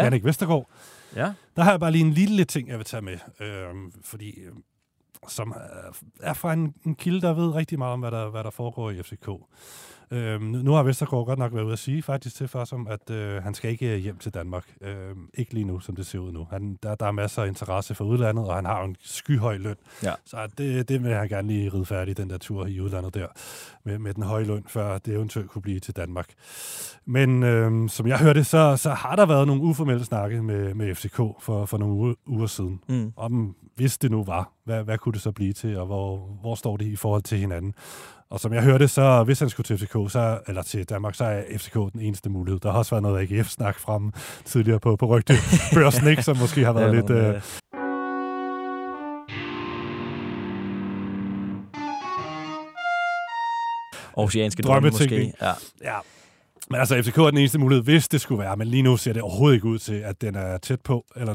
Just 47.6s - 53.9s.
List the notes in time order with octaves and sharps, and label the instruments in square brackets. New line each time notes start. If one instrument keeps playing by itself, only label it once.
[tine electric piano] C#4 B4 [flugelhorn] F#4
[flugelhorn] D4
[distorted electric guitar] G2 A#2
[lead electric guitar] D4
G#5
F#4
D#3
D#4
[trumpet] F5
A#5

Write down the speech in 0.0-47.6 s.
Jannik Vestergaard. Ja. Der har jeg bare lige en lille ting, jeg vil tage med. Øhm, fordi øh, som er, er fra en, en kilde, der ved rigtig meget om, hvad der, hvad der foregår i FCK. Øhm, nu har Vestergaard godt nok været ude at sige faktisk til Farsom, at øh, han skal ikke hjem til Danmark. Øhm, ikke lige nu, som det ser ud nu. Han, der, der er masser af interesse for udlandet, og han har jo en skyhøj løn. Ja. Så det, det vil han gerne lige ride færdig, den der tur i udlandet der, med, med den høje løn, før det eventuelt kunne blive til Danmark. Men øhm, som jeg hørte, så, så har der været nogle uformelle snakke med, med FCK for, for nogle uger, uger siden. Mm. Om, hvis det nu var, hvad, hvad kunne det så blive til, og hvor, hvor står det i forhold til hinanden? Og som jeg hørte, så hvis han skulle til FCK, så, eller til Danmark, så er FCK den eneste mulighed. Der har også været noget AGF-snak frem tidligere på, på rygtebørsen, ikke, som måske har været Ja, lidt øh, øh,